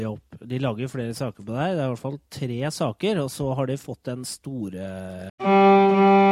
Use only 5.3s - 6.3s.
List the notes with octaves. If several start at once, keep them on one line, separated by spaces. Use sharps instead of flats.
G3
G3